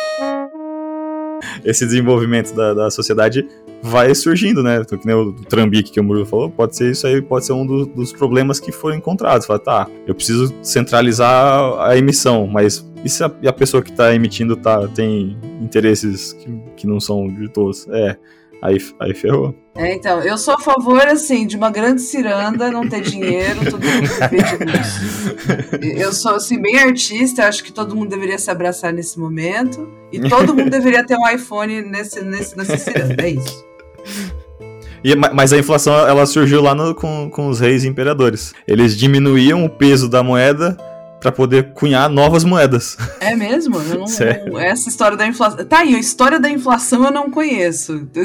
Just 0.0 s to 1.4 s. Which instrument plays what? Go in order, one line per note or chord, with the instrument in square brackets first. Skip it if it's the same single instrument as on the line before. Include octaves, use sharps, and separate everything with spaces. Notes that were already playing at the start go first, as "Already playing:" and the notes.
Already playing: [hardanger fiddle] D#5
[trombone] C#4
D#4